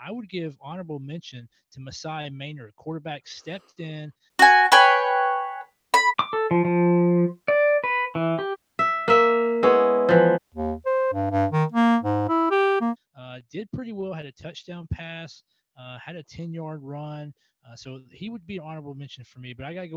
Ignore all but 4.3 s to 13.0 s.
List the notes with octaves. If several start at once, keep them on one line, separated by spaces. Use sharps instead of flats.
F#4 G#5
B4 C#5 G5 G#5
B5
D6
A4
F3
F3
D5
B4
E3
G4
E5
A#3 E5
G#3 B3 E4 C#5
E3 F3
D#2
C5
G2
G2
D#3
A#3
G#2
E4
G4
A#3